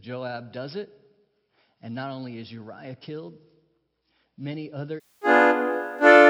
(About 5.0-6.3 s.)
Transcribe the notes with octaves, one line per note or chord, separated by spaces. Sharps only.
B3 D4 F4 G#4
D4 F4 A4 D5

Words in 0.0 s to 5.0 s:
Joab does it, and not only is Uriah killed, many other